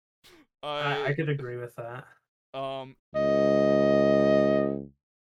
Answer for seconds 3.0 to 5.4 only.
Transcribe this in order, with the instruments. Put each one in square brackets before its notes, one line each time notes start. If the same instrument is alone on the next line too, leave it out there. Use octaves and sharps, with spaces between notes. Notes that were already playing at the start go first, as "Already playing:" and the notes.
[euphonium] C#2 [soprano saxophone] D#5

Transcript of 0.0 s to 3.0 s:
I, I could agree with that. Um.